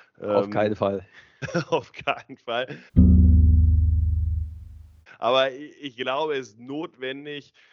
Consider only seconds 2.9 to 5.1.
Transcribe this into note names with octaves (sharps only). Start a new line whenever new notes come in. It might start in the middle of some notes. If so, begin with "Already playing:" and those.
G1 D#2 F#3 B3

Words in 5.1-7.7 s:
Aber ich, ich glaube, es ist notwendig,